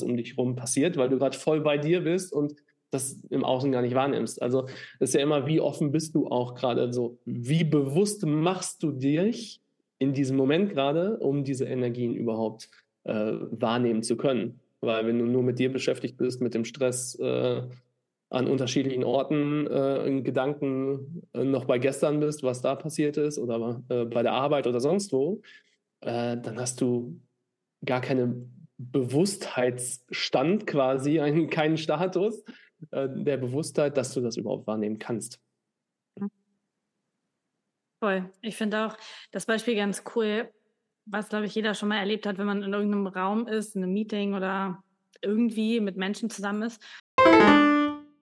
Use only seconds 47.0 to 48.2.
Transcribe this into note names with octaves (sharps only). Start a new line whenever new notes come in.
C5
E4
A4
G#3
D4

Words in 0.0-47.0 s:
um dich rum passiert, weil du gerade voll bei dir bist und das im Außen gar nicht wahrnimmst. Also ist ja immer, wie offen bist du auch gerade so, wie bewusst machst du dich in diesem Moment gerade, um diese Energien überhaupt äh, wahrnehmen zu können. Weil wenn du nur mit dir beschäftigt bist, mit dem Stress äh, an unterschiedlichen Orten äh, in Gedanken äh, noch bei gestern bist, was da passiert ist oder äh, bei der Arbeit oder sonst wo, äh, dann hast du gar keine Bewusstheitsstand quasi, einen, keinen Status äh, der Bewusstheit, dass du das überhaupt wahrnehmen kannst. Voll. Ich finde auch das Beispiel ganz cool, was, glaube ich, jeder schon mal erlebt hat, wenn man in irgendeinem Raum ist, in einem Meeting oder irgendwie mit Menschen zusammen ist